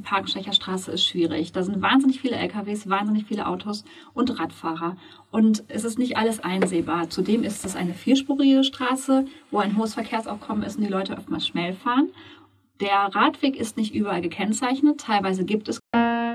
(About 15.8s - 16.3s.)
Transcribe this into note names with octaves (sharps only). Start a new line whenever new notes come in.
A#3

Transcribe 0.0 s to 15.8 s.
Parkenstecher Straße ist schwierig. Da sind wahnsinnig viele LKWs, wahnsinnig viele Autos und Radfahrer. Und es ist nicht alles einsehbar. Zudem ist es eine vierspurige Straße, wo ein hohes Verkehrsaufkommen ist und die Leute oftmals schnell fahren. Der Radweg ist nicht überall gekennzeichnet. Teilweise gibt es